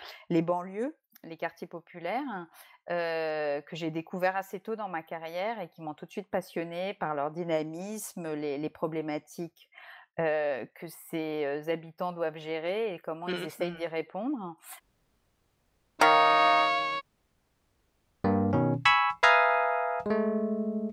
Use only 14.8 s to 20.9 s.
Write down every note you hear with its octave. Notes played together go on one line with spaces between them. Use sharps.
D#3 D#4 C#5 F5
G2 A#3
B2 D#3 C#4
G#5 B5 C#6 E6
B4 E5 F5 G#5 A#5 D#6
G#3 A3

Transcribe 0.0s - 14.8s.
les banlieues, les quartiers populaires que j'ai découvert assez tôt dans ma carrière et qui m'ont tout de suite passionnée par leur dynamisme, les, problématiques que ces habitants doivent gérer et comment ils mmh essayent d'y répondre